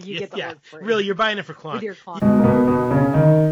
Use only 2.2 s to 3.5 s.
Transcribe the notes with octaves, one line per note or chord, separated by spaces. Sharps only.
B2 G#3
A#3
B2 B3
B2 B3
C#3 C#4
D#3 D#4